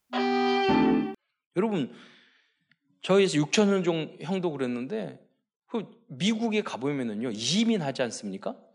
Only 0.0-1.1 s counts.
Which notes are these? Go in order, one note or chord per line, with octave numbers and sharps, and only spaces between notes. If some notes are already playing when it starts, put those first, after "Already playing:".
B3 G4
F2 D#3 E3 A3 D4 A5